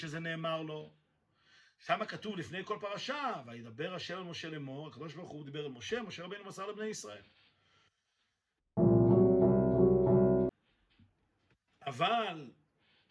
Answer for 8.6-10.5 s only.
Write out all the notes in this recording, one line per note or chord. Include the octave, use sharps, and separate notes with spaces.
C2 A#2 F3 C4
C2 C3 F#3
C2 C3 F#3
C2 C3 F#3
C2 C3 F#3